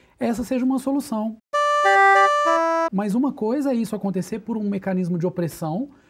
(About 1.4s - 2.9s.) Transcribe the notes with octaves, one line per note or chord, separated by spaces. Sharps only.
D5
G4
D5
E4